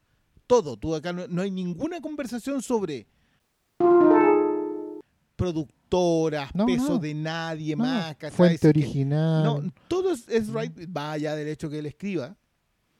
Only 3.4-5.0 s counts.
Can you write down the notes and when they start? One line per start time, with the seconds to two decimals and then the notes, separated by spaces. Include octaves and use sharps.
3.80 F4
3.90 F4
4.01 D#4
4.11 A4
4.21 G#4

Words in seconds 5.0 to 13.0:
productoras, No, peso no. de nadie más. fuente original. no, todo es, es Wright, va allá del hecho que él escriba.